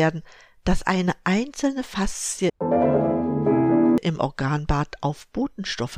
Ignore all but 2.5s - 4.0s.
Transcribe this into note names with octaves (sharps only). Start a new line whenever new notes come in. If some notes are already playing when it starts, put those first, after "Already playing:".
E2 A4 C5
D5 F5
D3 A3 C5 E5
E4 G#4
E2
D3 A3
C3 E4 G#4
E3 B3 D4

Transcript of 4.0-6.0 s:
im Organbad auf Botenstoffe